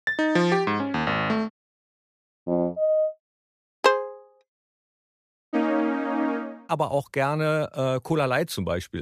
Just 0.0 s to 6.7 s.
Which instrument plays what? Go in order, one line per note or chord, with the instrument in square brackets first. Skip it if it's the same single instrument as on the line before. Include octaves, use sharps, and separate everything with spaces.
[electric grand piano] A6
D#4
F3
G4
G#2
C#4
D#2
G#1
A3
[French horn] F2
D#5
[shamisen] G#4 C5
[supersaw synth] A#3 C#4 D#4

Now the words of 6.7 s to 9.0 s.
aber auch gerne äh, Cola Light zum Beispiel.